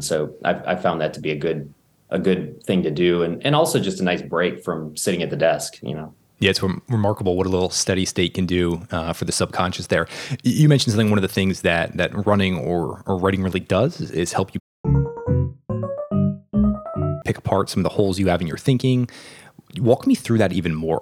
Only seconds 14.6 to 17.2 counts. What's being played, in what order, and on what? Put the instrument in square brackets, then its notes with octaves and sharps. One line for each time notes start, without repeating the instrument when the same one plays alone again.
[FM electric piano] C#2 C#3 F3 A4
A#4
A#4
A#4
F2 C3 D#3 F#3 B4
A2 F#3 C5
C#5
D5
G2 D3 G3 D#5
C2 B2 G#3 D5
D#5
D#5
E5
F#2 D3 F#3 D#5
E5